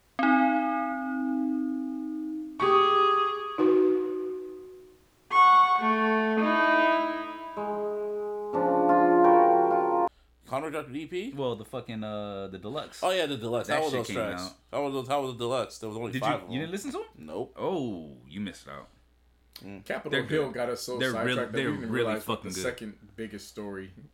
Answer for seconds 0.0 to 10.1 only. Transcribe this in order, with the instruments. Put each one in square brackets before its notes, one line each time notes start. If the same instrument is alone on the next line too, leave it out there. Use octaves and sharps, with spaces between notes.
[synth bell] C4 D#4
[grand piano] G4 C#6 [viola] G#4
[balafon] D#4 F#4 B4
[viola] F#5 C#6
A3
D#4 E4
[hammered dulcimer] G#3
C#3 F3 D4
F4
F#4 A#4 B4 G5
F4